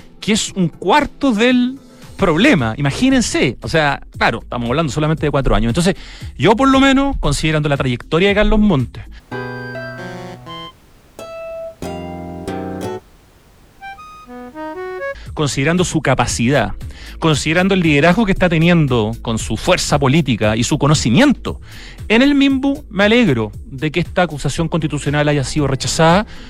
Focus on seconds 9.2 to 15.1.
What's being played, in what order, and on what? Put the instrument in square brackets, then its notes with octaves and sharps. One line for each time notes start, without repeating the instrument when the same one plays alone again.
[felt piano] B2 [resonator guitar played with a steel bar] G4 G#4 B4 [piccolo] G6
[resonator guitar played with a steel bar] E5
[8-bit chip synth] F3 F#3
[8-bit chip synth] E3 [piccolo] C6
[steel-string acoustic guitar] E5
[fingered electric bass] F2 [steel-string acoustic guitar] D#3 G3 F5
[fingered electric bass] F#2 [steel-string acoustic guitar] C3 D#3
[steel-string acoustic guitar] G#2 F#4 A4
[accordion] G5
D#6
B3
D#4
F#4
C#5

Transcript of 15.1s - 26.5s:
considerando su capacidad, considerando el liderazgo que está teniendo con su fuerza política y su conocimiento, en el MIMBU me alegro de que esta acusación constitucional haya sido rechazada,